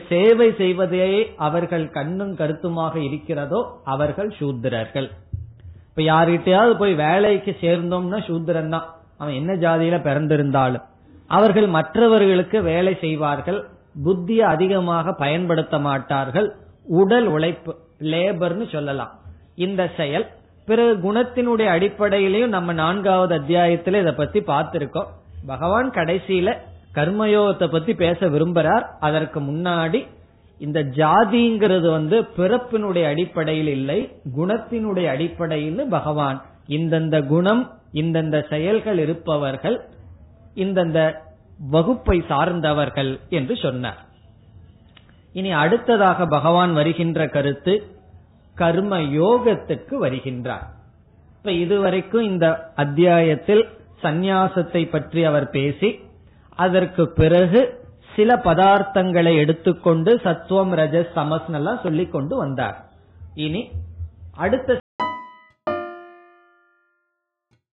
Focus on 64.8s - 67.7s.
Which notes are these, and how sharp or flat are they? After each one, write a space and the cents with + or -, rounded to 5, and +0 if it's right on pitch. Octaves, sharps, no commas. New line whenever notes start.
D#5 +25 B5 +10
F4 +0 D5 +35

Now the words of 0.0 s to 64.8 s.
சேவை செய்வதே அவர்கள் கண்ணும் கருத்துமாக இருக்கிறதோ அவர்கள் சூத்திரர்கள். இப்ப யார்கிட்டயாவது போய் வேலைக்கு சேர்ந்தோம்னா சூத்திரன் தான். அவன் என்ன ஜாதியில பிறந்திருந்தாலும். அவர்கள் மற்றவர்களுக்கு வேலை செய்வார்கள் புத்தியை அதிகமாக பயன்படுத்த மாட்டார்கள். உடல் உழைப்பு லேபர்னு சொல்லலாம். இந்த செயல் பிறகு குணத்தினுடைய அடிப்படையிலையும் நம்ம நான்காவது அத்தியாயத்துல இதை பத்தி பார்த்திருக்கோம். பகவான் கடைசியில கர்மயோகத்தை பத்தி பேச விரும்புறார். அதற்கு முன்னாடி இந்த ஜாதிங்கிறது வந்து பிறப்பினுடைய அடிப்படையில் இல்லை குணத்தினுடைய அடிப்படையில் பகவான் இந்தந்த குணம் இந்தந்த செயல்கள் இருப்பவர்கள் இந்தந்த வகுப்பை சார்ந்தவர்கள் என்று சொன்னார். இனி அடுத்ததாக பகவான் வருகின்ற கருத்து கர்ம யோகத்துக்கு வருகின்றார். இப்ப இதுவரைக்கும் இந்த அத்தியாயத்தில் சந்நியாசத்தை பற்றி அவர் பேசி அதற்கு பிறகு சில பதார்த்தங்களை எடுத்துக்கொண்டு சத்துவம் ரஜஸ் சமஸ் எல்லாம் சொல்லி கொண்டு வந்தார். இனி அடுத்த